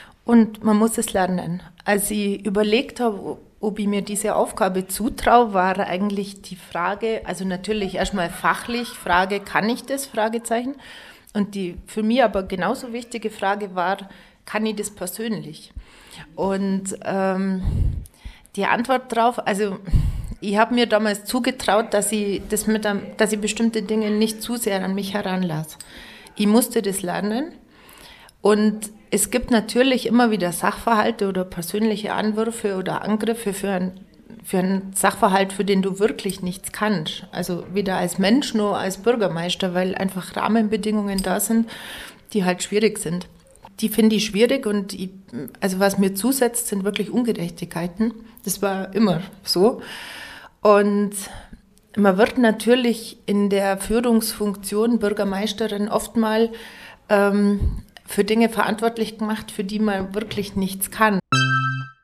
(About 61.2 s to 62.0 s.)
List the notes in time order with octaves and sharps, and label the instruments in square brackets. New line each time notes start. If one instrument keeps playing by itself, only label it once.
[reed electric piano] C3 [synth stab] E6 G6